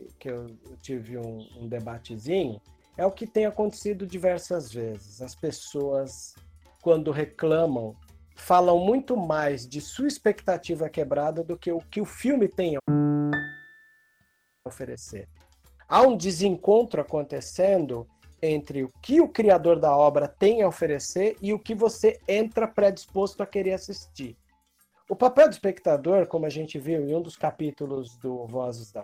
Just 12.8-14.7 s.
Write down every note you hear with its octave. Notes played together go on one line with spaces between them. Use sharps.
D3
A6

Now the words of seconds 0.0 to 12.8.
que- eu tive um, um debatezinho, é o que tem acontecido diversas vezes. As pessoas, quando reclamam, falam muito mais de sua expectativa quebrada do que o que o filme tem a